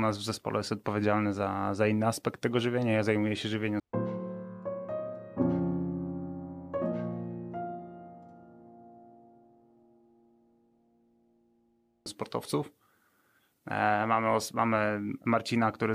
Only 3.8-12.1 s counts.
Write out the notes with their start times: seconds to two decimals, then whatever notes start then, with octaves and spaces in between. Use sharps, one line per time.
3.93 A2 F#3 C5
4.65 C#5
4.89 D#5
5.37 F2 C#3 F3 C#5
6.74 C#5
6.81 A#2 F3 D#5
7.54 F5